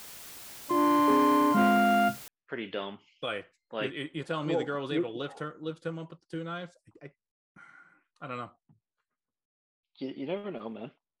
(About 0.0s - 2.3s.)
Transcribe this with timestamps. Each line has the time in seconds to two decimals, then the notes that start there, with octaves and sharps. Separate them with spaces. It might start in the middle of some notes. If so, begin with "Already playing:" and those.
0.71 D4 F4 C6
1.08 C4 G#4
1.55 G#3 C4 F4 F5